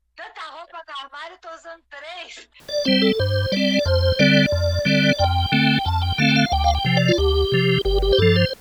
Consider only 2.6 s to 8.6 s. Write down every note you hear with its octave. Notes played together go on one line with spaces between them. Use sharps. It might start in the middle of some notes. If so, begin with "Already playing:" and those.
D5
G3 C4 C5
A4
G2 C5
G3 C4 D5
F2 C5
D3 G3 C4 D5
F2
D3 G3 C4
F2 G5
D3 A3 C4
F2 A5
G5
D3 A3 C4 F5
G5
F5
D2 G5
F5
G5
C3 F3
D5
F4
D2 G4
C3 F3
G1 G4
G4
C5
G2 F3 A4
C5